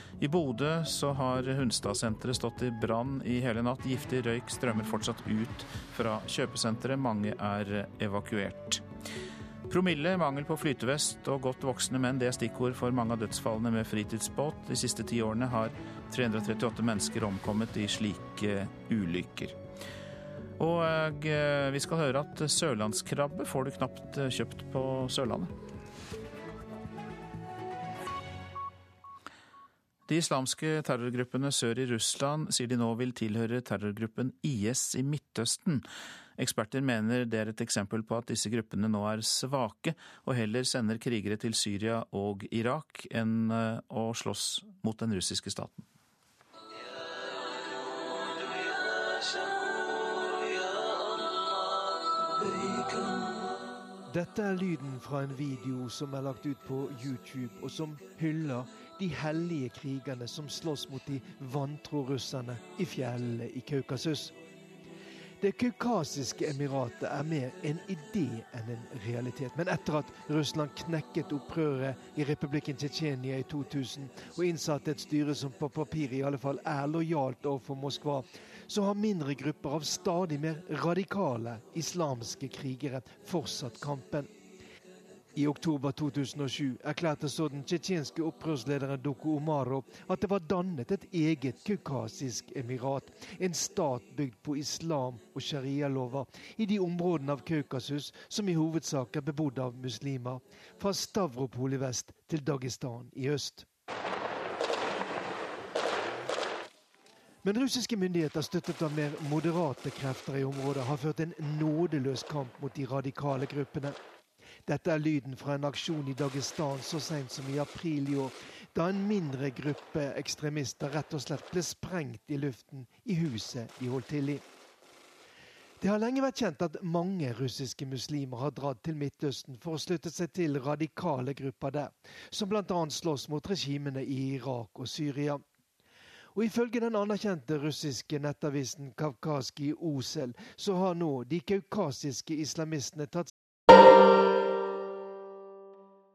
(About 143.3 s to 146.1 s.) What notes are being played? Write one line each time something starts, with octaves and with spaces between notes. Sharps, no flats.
G3 A#4 C5 A#5